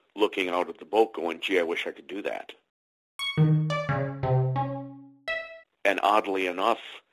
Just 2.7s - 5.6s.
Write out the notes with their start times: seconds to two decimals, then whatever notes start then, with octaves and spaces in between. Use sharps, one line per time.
3.19 C#6
3.38 D#3
3.70 D5
3.89 C#3
4.23 C3
4.56 C#4
5.28 E5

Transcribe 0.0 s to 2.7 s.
looking out at the boat going, gee, I wish I could do that.